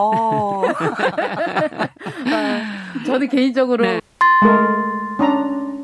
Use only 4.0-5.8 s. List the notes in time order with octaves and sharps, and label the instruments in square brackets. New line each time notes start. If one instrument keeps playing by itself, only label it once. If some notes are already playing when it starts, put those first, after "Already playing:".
[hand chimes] C6 A6
[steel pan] G#3 A3 A#4
C#4 D4 A#5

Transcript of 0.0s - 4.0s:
어. 아, 저는 개인적으로 네.